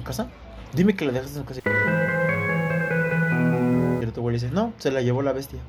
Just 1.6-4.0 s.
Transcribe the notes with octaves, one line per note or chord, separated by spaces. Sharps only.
G#2 B4
E3 C5
E3 C5
G#2 C#5
E3 C#5
E3 C5
C5
E3 B4
E3 B4
B2
B2
E2